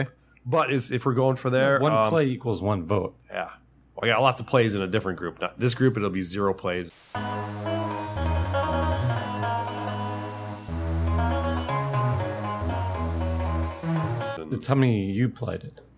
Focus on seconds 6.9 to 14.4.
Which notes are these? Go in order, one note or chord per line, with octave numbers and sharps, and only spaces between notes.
G#2 B3
E4
D#4
E2 C#4
D#4
C#4
F#2 D#4
C#4
E2 D#4
C#4
D#4
F#2 C#4
B2
A#2 A#3
G#2 B3
A#3
B3
A#3
B3
E2
G#3
A#3
C#4
C#4
B3
C#3 G#3
B2 G#3
F#2
G#2 F#3
G#3
E2
F#2 A#3
E2 G#3
F#3
F#3
G#3
G#3
F#3
E3
D#3 G#3
G#2
A#2
C#4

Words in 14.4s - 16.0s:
And It's how many you played it.